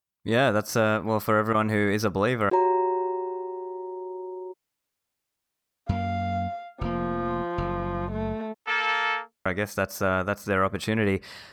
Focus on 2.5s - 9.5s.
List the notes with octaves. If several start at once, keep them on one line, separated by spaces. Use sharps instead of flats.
F#4 G4 C#5 A#5
F#2 A#3 F5
F1 F3 A#3
F#1
A3
A#3 A4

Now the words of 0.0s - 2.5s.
Yeah, that's uh, well for everyone who is a believer.